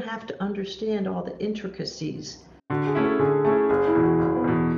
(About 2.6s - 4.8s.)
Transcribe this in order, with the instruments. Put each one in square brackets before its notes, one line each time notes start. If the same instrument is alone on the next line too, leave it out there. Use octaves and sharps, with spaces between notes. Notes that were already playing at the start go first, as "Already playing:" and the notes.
[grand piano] D3 [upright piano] F#4
[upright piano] G#4
[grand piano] A3 C#4 E4
[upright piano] A4
[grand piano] D3 [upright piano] G#4
[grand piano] A3 C#4 E4 [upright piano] G#4
[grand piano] F#1 [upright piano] G#4
[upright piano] E4
[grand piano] E2 B2
[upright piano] F#4
[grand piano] F#1
[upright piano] B3
[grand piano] E2 B2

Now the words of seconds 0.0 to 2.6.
have to understand all the intricacies